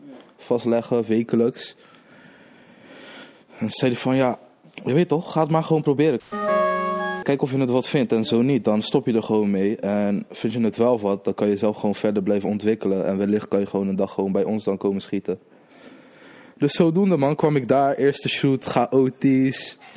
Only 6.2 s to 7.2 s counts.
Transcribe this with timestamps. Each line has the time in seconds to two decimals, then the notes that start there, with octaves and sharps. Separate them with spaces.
6.32 G#3 D#5
6.48 F#3 C#5
6.99 G#5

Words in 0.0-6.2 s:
vastleggen, wekelijks. En ze zeiden van ja, je weet toch, ga het maar gewoon proberen.